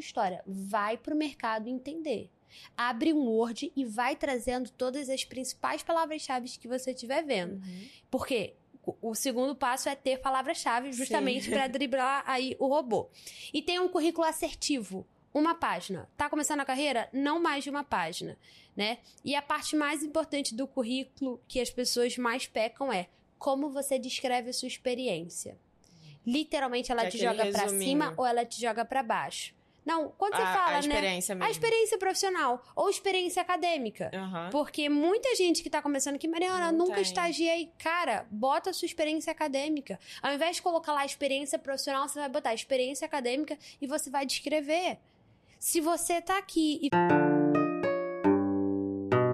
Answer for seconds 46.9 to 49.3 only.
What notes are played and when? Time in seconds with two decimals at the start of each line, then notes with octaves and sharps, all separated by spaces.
46.92 F3
47.09 D3
47.55 D#5
47.83 C#5
48.24 G2
49.12 B2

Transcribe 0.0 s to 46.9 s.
história. Vai para o mercado entender. Abre um Word e vai trazendo todas as principais palavras-chave que você estiver vendo. Uhum. Porque o segundo passo é ter palavras-chave justamente para driblar aí o robô. E tem um currículo assertivo. Uma página. Tá começando a carreira? Não mais de uma página, né? E a parte mais importante do currículo que as pessoas mais pecam é como você descreve a sua experiência. Literalmente ela é te joga para cima ou ela te joga para baixo. Não, quando você a, fala, a experiência né? Mesmo. A experiência profissional ou experiência acadêmica. Uhum. Porque muita gente que tá começando aqui, Mariana, Não nunca tem. estagiei. Cara, bota a sua experiência acadêmica. Ao invés de colocar lá experiência profissional, você vai botar experiência acadêmica e você vai descrever. Se você tá aqui e